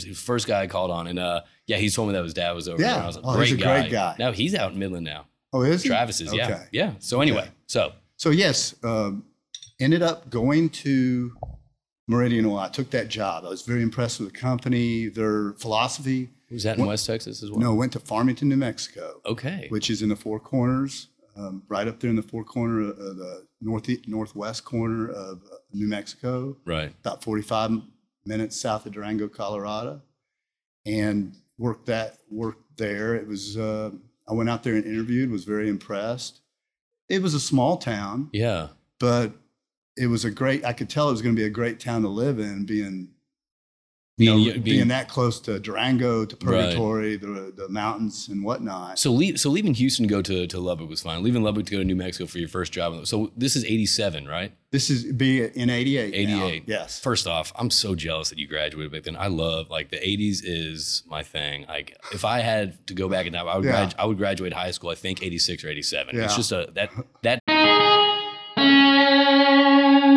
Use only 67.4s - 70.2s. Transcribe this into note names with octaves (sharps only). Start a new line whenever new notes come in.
D#4
G#4
G#4
C#4